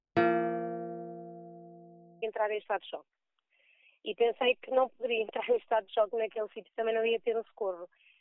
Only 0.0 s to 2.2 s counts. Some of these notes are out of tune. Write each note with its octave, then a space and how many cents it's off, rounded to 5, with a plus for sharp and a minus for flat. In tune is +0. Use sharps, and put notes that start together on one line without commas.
F3 -30 A#3 -5